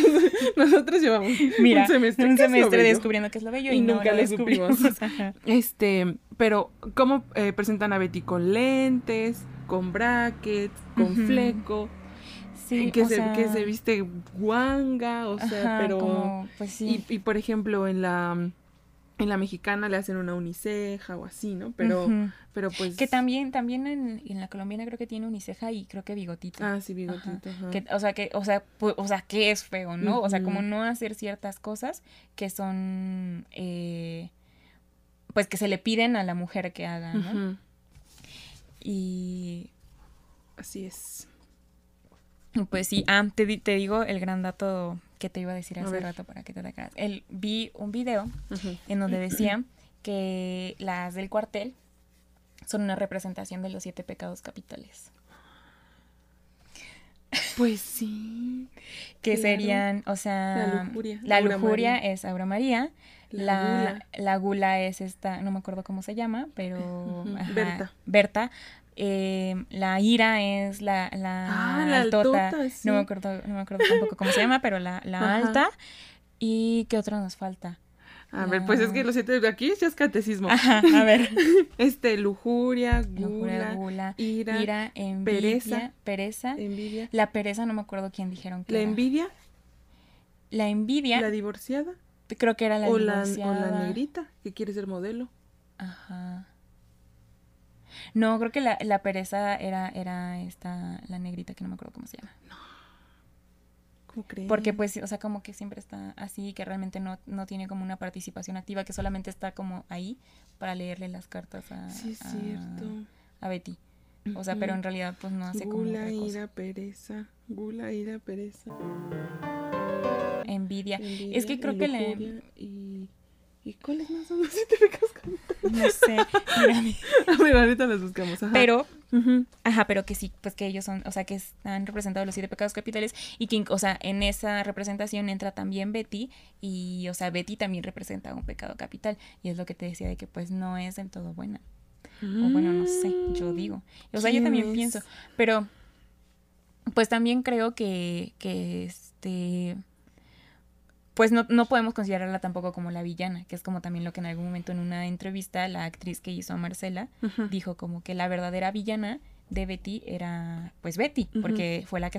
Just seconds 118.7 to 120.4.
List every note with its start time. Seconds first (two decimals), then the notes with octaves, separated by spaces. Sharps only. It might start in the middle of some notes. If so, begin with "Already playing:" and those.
Already playing: D3 A3
118.80 F3
119.11 D#3
119.43 D4
119.72 G3 C5
119.88 C#5
120.04 B3 C5 D5
120.19 C#5